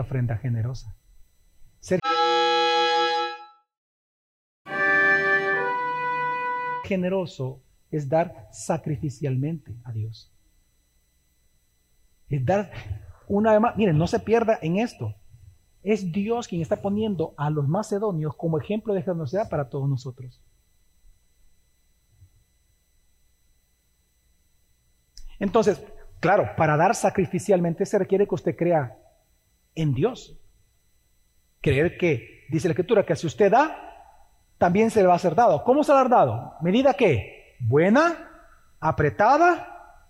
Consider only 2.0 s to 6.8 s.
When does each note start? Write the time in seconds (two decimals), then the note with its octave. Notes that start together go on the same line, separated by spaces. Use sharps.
2.05 G#5 E6
4.69 G4 D5
5.58 B4